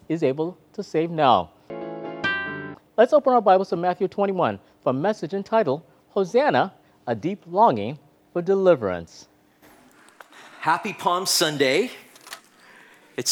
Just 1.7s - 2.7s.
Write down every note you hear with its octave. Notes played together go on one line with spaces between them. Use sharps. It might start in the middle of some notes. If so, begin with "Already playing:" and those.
Already playing: E3 A3 C#4 F4
E3
A3 C#4 F4
F#2 G4
D3 G3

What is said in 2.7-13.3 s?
Let's open our Bibles to Matthew 21 for a message entitled Hosanna, a deep longing for deliverance. Happy Palm Sunday. It's